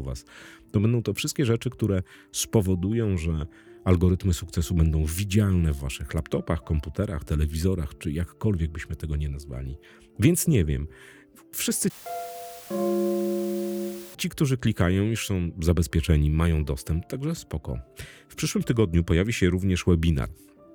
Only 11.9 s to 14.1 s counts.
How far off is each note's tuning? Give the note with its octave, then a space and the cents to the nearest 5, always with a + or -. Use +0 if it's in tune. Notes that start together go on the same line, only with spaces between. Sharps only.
B4 +0 F5 -15
G#3 -40 F4 +0 C#5 +5